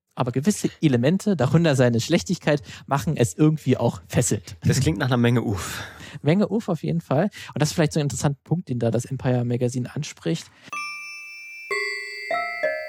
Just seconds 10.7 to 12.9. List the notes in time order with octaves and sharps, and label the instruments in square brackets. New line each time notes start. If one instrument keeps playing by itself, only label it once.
[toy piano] D6 [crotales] D7 E7
[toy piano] G4 G#4 [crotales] B6 C7
[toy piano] E5 F5 E6
C#5 D#5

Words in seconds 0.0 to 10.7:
Aber gewisse Elemente, darunter seine Schlechtigkeit, machen es irgendwie auch fesselt. Das klingt nach einer Menge Uff. Menge Uff auf jeden Fall. Und das ist vielleicht so ein interessanter Punkt, den da das Empire Magazine anspricht,